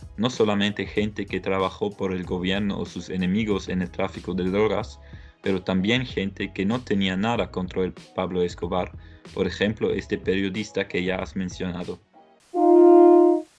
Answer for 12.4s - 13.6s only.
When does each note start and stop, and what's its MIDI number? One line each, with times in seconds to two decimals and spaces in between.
12.56 13.35 63
12.56 13.35 65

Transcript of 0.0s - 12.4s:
no solamente gente que trabajó por el gobierno o sus enemigos en el tráfico de drogas, pero también gente que no tenía nada contra el Pablo Escobar, por ejemplo, este periodista que ya has mencionado.